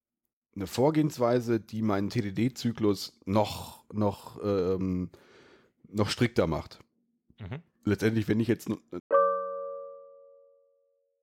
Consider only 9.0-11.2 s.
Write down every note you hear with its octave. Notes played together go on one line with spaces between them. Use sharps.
A#4 C#5 D6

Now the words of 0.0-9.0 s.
eine Vorgehensweise, die meinen TDD-Zyklus noch, noch, ähm, noch strikter macht. Mhm. Letztendlich, wenn ich jetzt no-